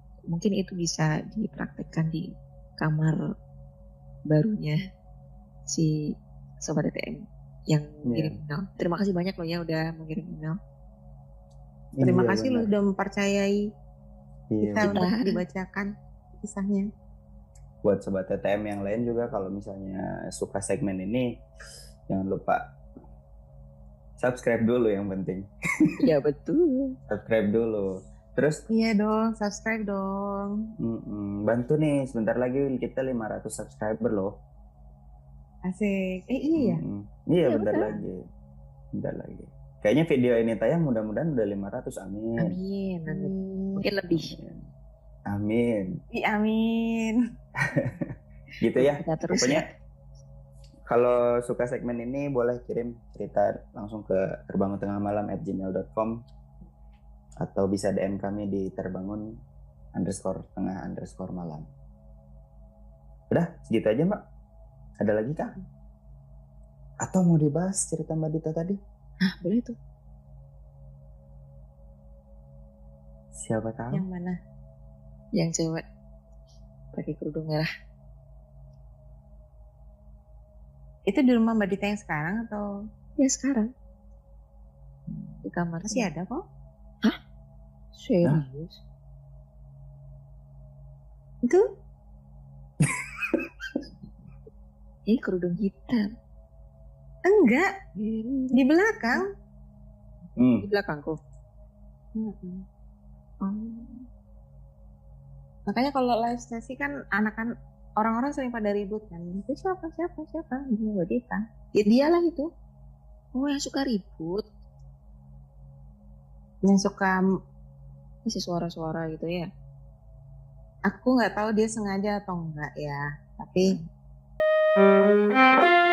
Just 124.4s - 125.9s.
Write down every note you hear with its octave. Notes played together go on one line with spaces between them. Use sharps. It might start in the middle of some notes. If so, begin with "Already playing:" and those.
Already playing: D#5
G3
G#3
C4
F4 F5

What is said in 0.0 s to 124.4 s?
mungkin itu bisa dipraktekkan di kamar barunya si sobat DTM yang mengirim email. Terima kasih banyak loh ya udah mengirim email. Terima Iya, kasih lu benar. sudah mempercayai Iya, kita benar. untuk dibacakan kisahnya. buat sobat TTM yang lain juga kalau misalnya suka segmen ini jangan lupa subscribe dulu yang penting Iya betul. subscribe dulu terus Iya dong, subscribe dong. mm-mm, bantu nih sebentar lagi kita 500 subscriber loh Asik. Eh iya ya? Mm-mm. Iya Iya, bentar lagi bentar lagi kayaknya video ini tayang mudah-mudahan udah 500 amin Amin. amin. Mungkin lebih. amin Ih, amin. gitu ya Kita terus Pokoknya ya. kalau suka segmen ini boleh kirim cerita langsung ke terbangun tengah malam at gmail.com atau bisa DM kami di terbangun underscore tengah underscore malam. Udah segitu aja mbak. Ada lagi kah? Atau mau dibahas cerita mbak Dita tadi? Ah boleh tuh. Siapa tahu? Yang mana? Yang cewek pakai kerudung merah. Itu di rumah Mbak Dita yang sekarang atau Ya sekarang di kamar masih ada kok? Serius? Itu Ini kerudung hitam. Enggak Di di belakang. Hmm, belakangku. Mm-mm. Oh. Makanya kalau live sesi kan anak-anak orang-orang sering pada ribut kan. Itu siapa siapa siapa? Dia Mbak Dita. Ya dialah itu Oh yang suka ribut, yang suka masih suara-suara gitu ya? aku nggak tahu dia sengaja atau enggak ya. Tapi